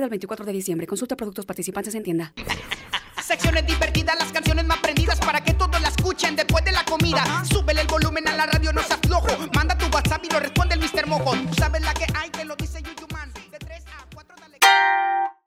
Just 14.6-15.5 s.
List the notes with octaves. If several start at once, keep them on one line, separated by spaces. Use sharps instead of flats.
F4 G4 A#5 C6